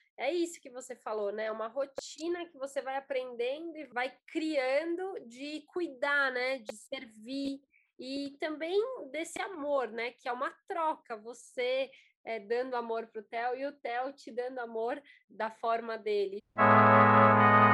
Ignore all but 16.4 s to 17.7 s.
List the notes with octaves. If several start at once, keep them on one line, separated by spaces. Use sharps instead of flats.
A2 G#3 B3 C#5 E5
D#5 F#5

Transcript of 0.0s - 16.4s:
É isso que você falou, né? Uma rotina que você vai aprendendo e vai criando de cuidar, né? De servir, e também desse amor, né? Que é uma troca, você é, dando amor para o Theo e o Theo te dando amor da forma dele.